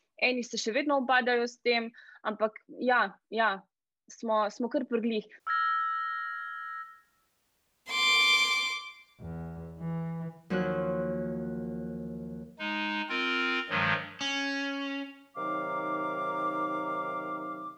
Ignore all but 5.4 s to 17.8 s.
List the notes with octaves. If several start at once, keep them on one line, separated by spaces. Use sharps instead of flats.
E6 F6 G#6 A#6
C6 D6
E2
E3
D#2 F3 F#3 A#3 C#5 F#6
G#3 D#4
C4 F4 A#4
G2 D#3 F3 F#3 G#3
C#4
C3 D#3 F#3 D#4 F5 D6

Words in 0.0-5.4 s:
eni se še vedno obadajo s tem, ampak ja, ja smo, smo kar prglih.